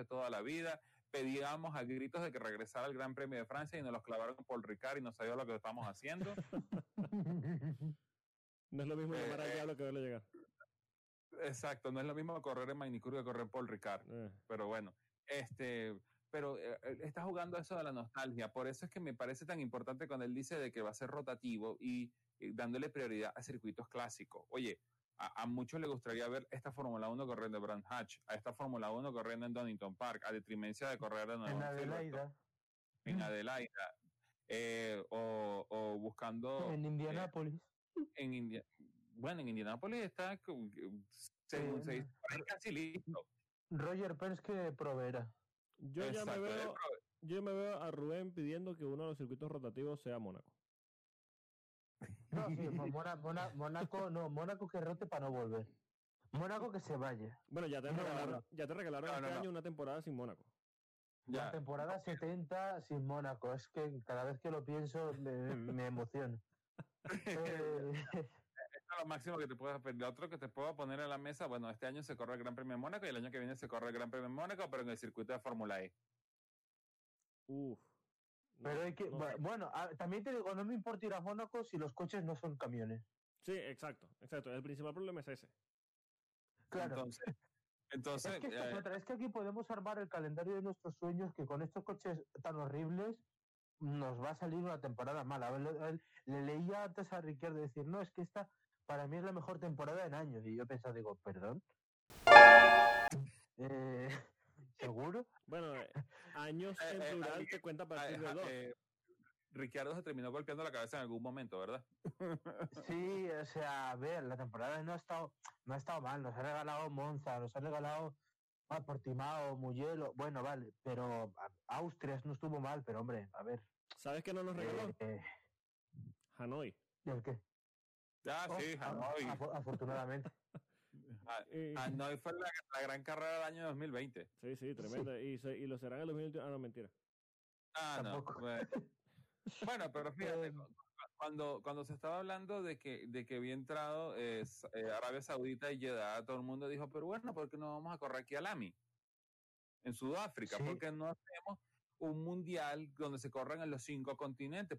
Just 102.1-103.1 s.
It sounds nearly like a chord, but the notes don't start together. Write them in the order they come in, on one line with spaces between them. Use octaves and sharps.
F5 D5 G#5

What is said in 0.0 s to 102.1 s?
toda la vida, pedíamos a gritos de que regresara el Gran Premio de Francia y nos los clavaron por Ricard y no sabía lo que estamos haciendo. No es lo mismo Eh, llamar al eh. diablo que verlo llegar. Exacto, no es lo mismo correr en Magnicur que correr por Ricard, Eh, pero bueno, este, pero eh, eh, está jugando eso de la nostalgia, por eso es que me parece tan importante cuando él dice de que va a ser rotativo y dándole prioridad a circuitos clásicos. Oye, a, a muchos les gustaría ver esta Fórmula 1 corriendo en Brand Hatch, a esta Fórmula 1 corriendo en Donington Park, a detrimencia de correr de nuevo en. Adelaida, en Adelaida eh, o, o buscando en Indianápolis. en India. Bueno, en Indianápolis está, que, según se dice, casi listo. Roger Penske proveerá. yo ya me veo, yo me veo a Rubén pidiendo que uno de los circuitos rotativos sea Mónaco. No, sí, Mo- Mona- Mona- Mónaco, no, Mónaco que rote para no volver. Mónaco que se vaya. Bueno, ya te regalaron, no. ya te regalaron No, este no, no. año una temporada sin Mónaco. La temporada 70 sin Mónaco. Es que cada vez que lo pienso me, me emociono. Eh, es lo máximo que te puedes pedir. Otro que te puedo poner en la mesa, bueno, este año se corre el Gran Premio de Mónaco y el año que viene se corre el Gran Premio de Mónaco, pero en el circuito de Fórmula E. Uf. No, pero hay que, no bueno, a- también te digo, no me importa ir a Mónaco si los coches no son camiones. Sí, exacto, exacto. El principal problema es ese. Claro. Entonces, Entonces, es, que esta eh, otra, es que aquí podemos armar el calendario de nuestros sueños que con estos coches tan horribles nos va a salir una temporada mala. A ver, le, le- le leía antes a Ricciardo decir, no, es que esta para mí es la mejor temporada en años. Y yo pensaba, digo, perdón.